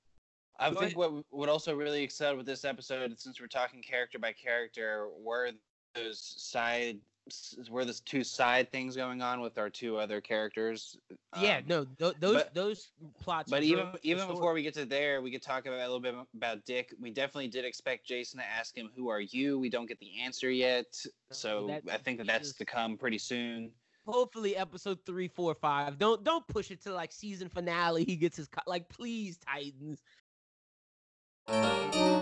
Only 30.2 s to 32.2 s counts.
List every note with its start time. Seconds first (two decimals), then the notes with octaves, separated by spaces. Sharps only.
31.48 A2 C#5 G5 A5 A#5
31.63 G3 A#3 D4
31.79 D3 A4
31.92 F#3 D4 D#4 D5 D#5 A#5
32.06 F#4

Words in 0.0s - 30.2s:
I Go think what what also really excelled with this episode, since we're talking character by character, were those side where there's two side things going on with our two other characters. yeah, Um, no, th- those but- those plots. But even even story. before we get to there, we could talk about a little bit about Dick. We definitely did expect Jason to ask him, "Who are you?" We don't get the answer yet, so that- I think that that's to come pretty soon. hopefully episode three, four, five. Don't don't push it to like season finale. He gets his co- like, please Titans,